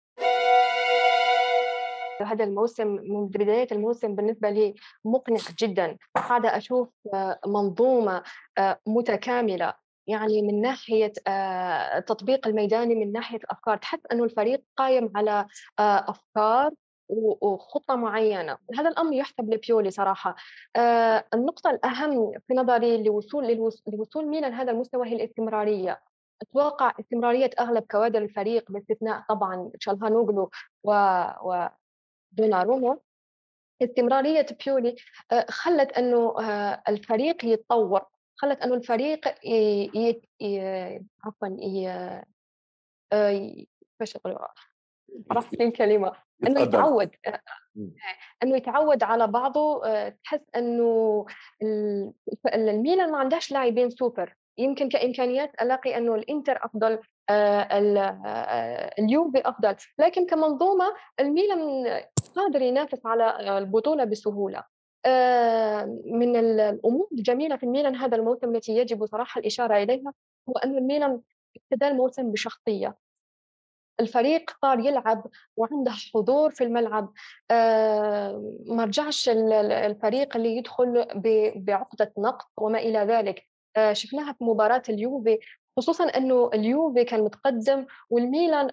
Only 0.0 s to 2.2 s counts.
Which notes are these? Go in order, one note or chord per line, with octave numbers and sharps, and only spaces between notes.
B4 F5 F#5